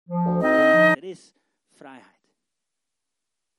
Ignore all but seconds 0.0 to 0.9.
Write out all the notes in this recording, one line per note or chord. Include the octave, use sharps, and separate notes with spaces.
F3
D2
C4 D#4 D#5
D3
F3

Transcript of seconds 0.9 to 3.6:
Er is vrijheid.